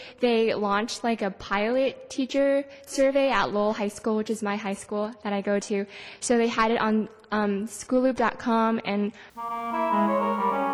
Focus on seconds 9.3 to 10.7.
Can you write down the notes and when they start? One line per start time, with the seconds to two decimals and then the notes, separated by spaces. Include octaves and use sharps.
9.37 A#3
9.50 A#3
9.73 E4
9.91 G#3
10.08 C#5
10.21 A#4
10.38 G3
10.51 C#4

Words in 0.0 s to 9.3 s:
they launched like a pilot teacher survey at Lowell High School, which is my high school that I go to. So they had it on um, schoolloop.com and